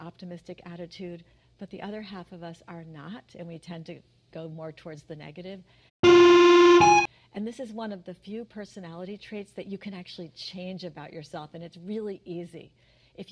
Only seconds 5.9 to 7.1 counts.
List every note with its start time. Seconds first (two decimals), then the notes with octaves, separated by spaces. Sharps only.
6.04 F4 F#4
6.81 G#5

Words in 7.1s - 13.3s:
And this is one of the few personality traits that you can actually change about yourself, and it's really easy. If